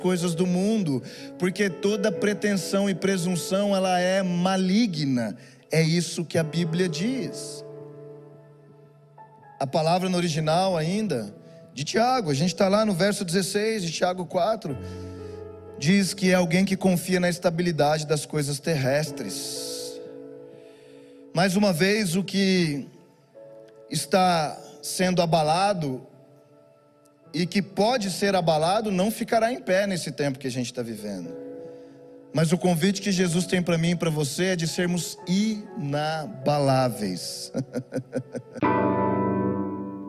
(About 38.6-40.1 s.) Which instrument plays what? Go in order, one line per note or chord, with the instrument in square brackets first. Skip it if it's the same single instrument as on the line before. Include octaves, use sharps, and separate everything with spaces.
[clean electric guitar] B1 G2 A3 [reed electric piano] D4 B5